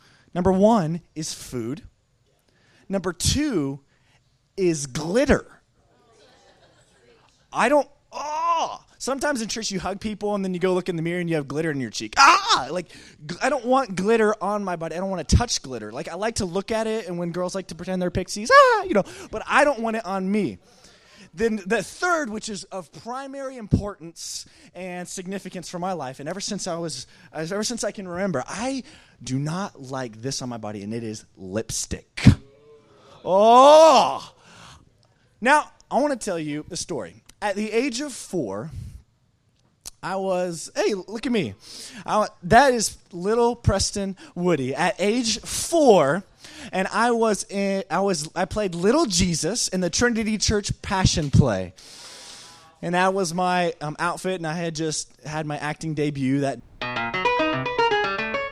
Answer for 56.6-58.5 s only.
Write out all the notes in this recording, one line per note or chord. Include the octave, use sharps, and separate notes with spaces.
B2
A#2
F#3
B4
D#4
C3
B4
A#4
G#4
G3
A3
C#5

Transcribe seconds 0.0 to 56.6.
Number one is food. Number two is glitter. I don't, oh, sometimes in church you hug people and then you go look in the mirror and you have glitter in your cheek. Ah, like, I don't want glitter on my body. I don't want to touch glitter. Like, I like to look at it and when girls like to pretend they're pixies, ah, you know, but I don't want it on me. Then the third, which is of primary importance and significance for my life, and ever since I was, ever since I can remember, I do not like this on my body, and it is lipstick. Oh! Now, I want to tell you a story. At the age of four, I was, hey, look at me. I, that is little Preston Woody. At age four, and I was in, I was I played little Jesus in the Trinity Church Passion play. And that was my um, outfit, and I had just had my acting debut that